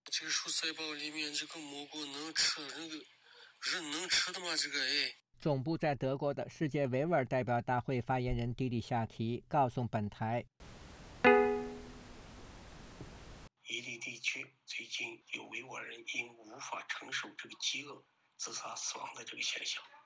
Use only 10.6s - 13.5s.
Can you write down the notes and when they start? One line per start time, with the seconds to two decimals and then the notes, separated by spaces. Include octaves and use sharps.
11.24 B3 G#4